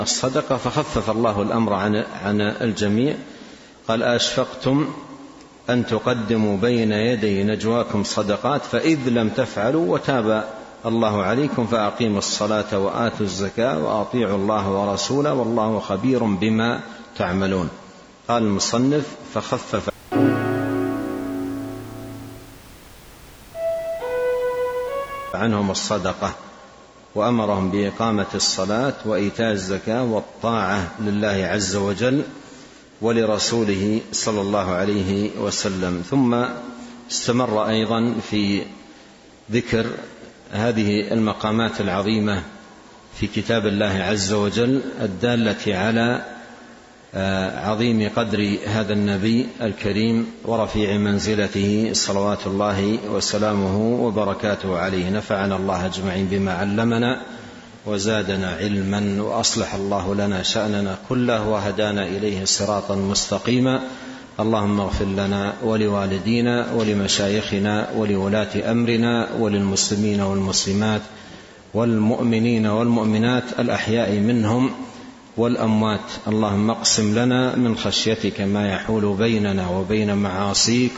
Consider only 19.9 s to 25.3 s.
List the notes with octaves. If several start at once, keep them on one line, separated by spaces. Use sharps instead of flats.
A2 C#3 B3 C#4 D#4 F#4
E5
B4
C#5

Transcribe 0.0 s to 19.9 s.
الصدقة فخفف الله الأمر عن عن الجميع. قال أشفقتم أن تقدموا بين يدي نجواكم صدقات فإذ لم تفعلوا وتاب الله عليكم فأقيموا الصلاة وآتوا الزكاة وأطيعوا الله ورسوله والله خبير بما تعملون. قال المصنف فخفف